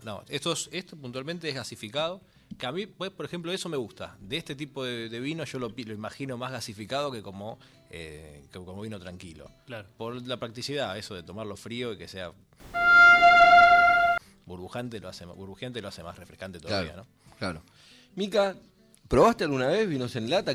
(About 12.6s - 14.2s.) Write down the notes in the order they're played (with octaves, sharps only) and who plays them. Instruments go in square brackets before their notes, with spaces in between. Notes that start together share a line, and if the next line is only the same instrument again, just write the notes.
[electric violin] F5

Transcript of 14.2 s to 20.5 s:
burbujante lo hace, más- burbujeante lo hace más refrescante todavía, claro, ¿no? claro. Mica, ¿probaste alguna vez vinos en lata?